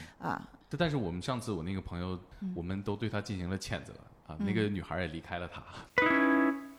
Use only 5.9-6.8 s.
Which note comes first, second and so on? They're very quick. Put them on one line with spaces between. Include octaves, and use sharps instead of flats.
B4 D#4 E4 C#4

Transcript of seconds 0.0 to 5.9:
啊。但是我们上次我那个朋友，嗯我们都对他进行了谴责啊，那个女孩也离开了他，